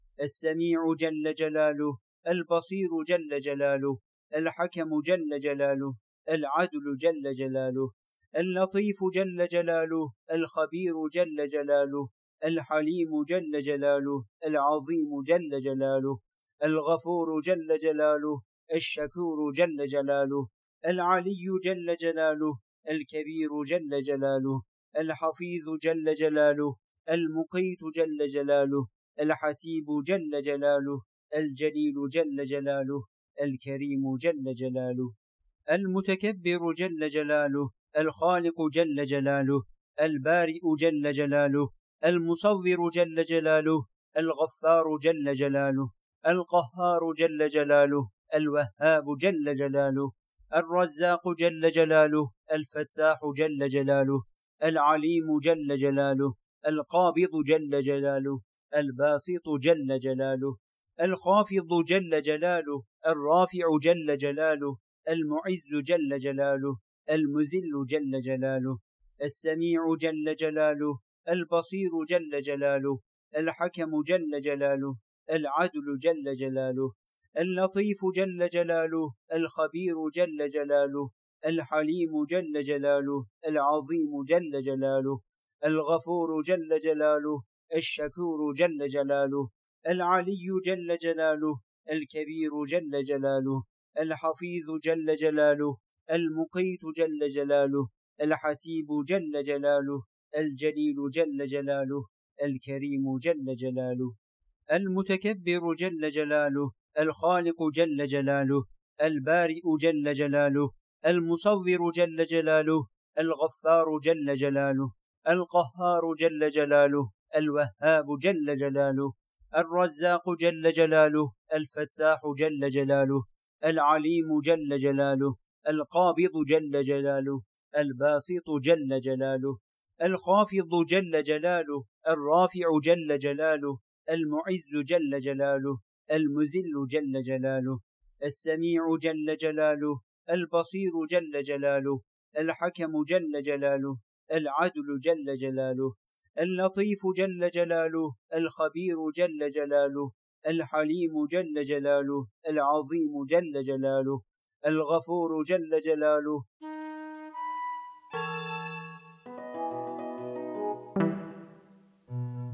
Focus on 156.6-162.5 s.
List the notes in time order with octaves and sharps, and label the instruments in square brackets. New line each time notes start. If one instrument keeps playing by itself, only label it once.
[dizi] D#4
B5
[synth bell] E3 [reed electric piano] A#4 [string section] A5 E6 [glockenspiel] C#6 G#6 F7
[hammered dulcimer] B3
D#5
E3
B2
B3
D#5
B2
D#4
G#3
[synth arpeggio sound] E3 G3
[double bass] B2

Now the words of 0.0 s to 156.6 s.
السميع جل جلاله البصير جل جلاله الحكم جل جلاله العدل جل جلاله اللطيف جل جلاله الخبير جل جلاله الحليم جل جلاله العظيم جل جلاله الغفور جل جلاله الشكور جل جلاله العلي جل جلاله الكبير جل جلاله الحفيظ جل جلاله المقيت جل جلاله الحسيب جل جلاله الجليل جل جلاله الكريم جل جلاله المتكبر جل جلاله الخالق جل جلاله البارئ جل جلاله المصور جل جلاله الغفار جل جلاله القهار جل جلاله الوهاب جل جلاله الرزاق جل جلاله الفتاح جل جلاله العليم جل جلاله القابض جل جلاله الباسط جل جلاله الخافض جل جلاله الرافع جل جلاله المعز جل جلاله المذل جل جلاله السميع جل جلاله البصير جل جلاله الحكم جل جلاله العدل جل جلاله اللطيف جل جلاله الخبير جل جلاله الحليم جل جلاله العظيم جل جلاله الغفور جل جلاله الشكور جل جلاله العلي جل جلاله الكبير جل جلاله الحفيظ جل جلاله المقيت جل جلاله الحسيب جل جلاله الجليل جل جلاله الكريم جل جلاله المتكبر جل جلاله الخالق جل جلاله البارئ جل جلاله المصور جل جلاله الغفار جل جلاله القهار جل جلاله الوهاب جل جلاله الرزاق جل جلاله الفتاح جل جلاله العليم جل جلاله القابض جل جلاله الباسط جل جلاله الخافض جل جلاله الرافع جل جلاله المعز جل جلاله المذل جل جلاله السميع جل جلاله البصير جل جلاله الحكم جل جلاله العدل جل جلاله اللطيف جل جلاله الخبير جل جلاله الحليم جل جلاله العظيم جل جلاله الغفور جل جلاله